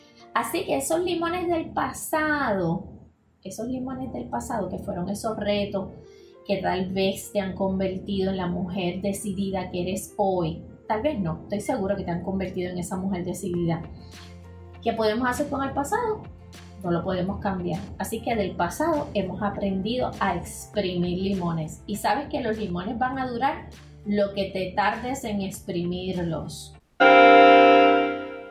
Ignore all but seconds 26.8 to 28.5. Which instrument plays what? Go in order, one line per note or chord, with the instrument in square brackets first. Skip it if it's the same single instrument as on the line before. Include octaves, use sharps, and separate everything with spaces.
[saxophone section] G2 C4 E4 A#4 F5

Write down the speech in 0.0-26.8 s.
Así que esos limones del pasado, esos limones del pasado que fueron esos retos que tal vez te han convertido en la mujer decidida que eres hoy, tal vez no, estoy seguro que te han convertido en esa mujer decidida. ¿Qué podemos hacer con el pasado? No lo podemos cambiar. Así que del pasado hemos aprendido a exprimir limones. Y sabes que los limones van a durar lo que te tardes en exprimirlos.